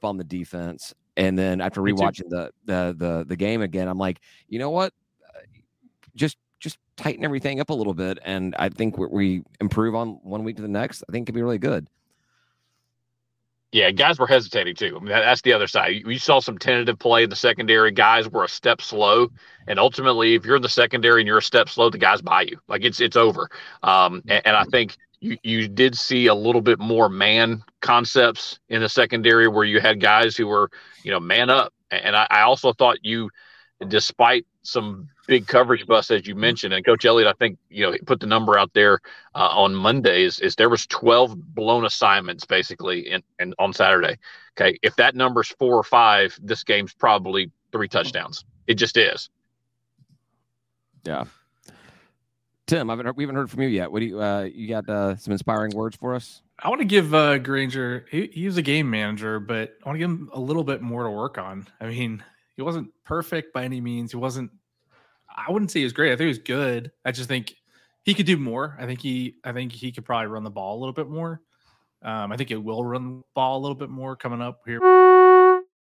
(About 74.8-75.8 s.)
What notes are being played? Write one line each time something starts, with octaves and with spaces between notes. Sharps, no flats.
F#4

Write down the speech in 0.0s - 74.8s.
on the defense, and then after rewatching the the the the game again, I'm like, you know what, uh, just just tighten everything up a little bit, and I think we improve on one week to the next. I think it can be really good. Yeah, guys were hesitating too. I mean, that's the other side. You saw some tentative play in the secondary. Guys were a step slow, and ultimately, if you're in the secondary and you're a step slow, the guys buy you. Like it's it's over. Um, and, and I think you you did see a little bit more man concepts in the secondary where you had guys who were you know man up. And I, I also thought you, despite some big coverage bust as you mentioned, and Coach Elliott, I think you know he put the number out there uh, on Mondays is there was 12 blown assignments basically in, in on Saturday. Okay, if that number's four or five, this game's probably three touchdowns. It just is. Yeah. Tim, I haven't heard, we haven't heard from you yet. What do you uh, you got uh, some inspiring words for us? I want to give uh, Grainger. He, he's a game manager, but I want to give him a little bit more to work on. I mean, he wasn't perfect by any means. He wasn't. I wouldn't say he was great. I think he was good. I just think he could do more. I think he. I think he could probably run the ball a little bit more. Um, I think it will run the ball a little bit more coming up here